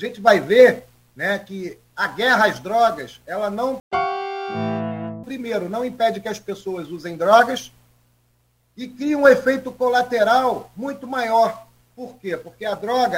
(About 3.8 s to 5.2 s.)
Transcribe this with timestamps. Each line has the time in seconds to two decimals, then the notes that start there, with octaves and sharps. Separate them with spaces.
3.93 G4 F5 F#5 C#6
4.50 A2 E3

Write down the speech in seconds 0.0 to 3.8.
gente vai ver né, que a guerra às drogas, ela não,